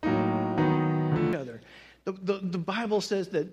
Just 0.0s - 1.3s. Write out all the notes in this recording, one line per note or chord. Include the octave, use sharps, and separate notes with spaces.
A2 F#3 A#3 D#4
D#3 F#3 B3 D#4
D3 F3 A3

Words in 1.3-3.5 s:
other. The, the, the Bible says that